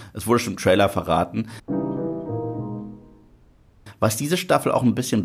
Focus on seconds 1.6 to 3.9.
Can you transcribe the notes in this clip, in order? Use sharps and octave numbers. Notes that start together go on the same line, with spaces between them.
C#3 E3 G3 B3 D#4
E3 G3 B3 E4
A#2 A#3 D#4
B2 G#3 B3 D#4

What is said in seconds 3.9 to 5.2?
was diese Staffel auch ein bisschen